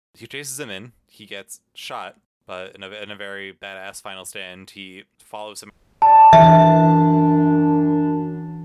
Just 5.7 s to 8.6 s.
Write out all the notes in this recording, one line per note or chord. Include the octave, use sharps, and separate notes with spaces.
D5 A5
F#2 E3 D4 E5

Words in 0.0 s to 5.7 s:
He chases him in. He gets shot, but in a, in a very badass final stand, he follows him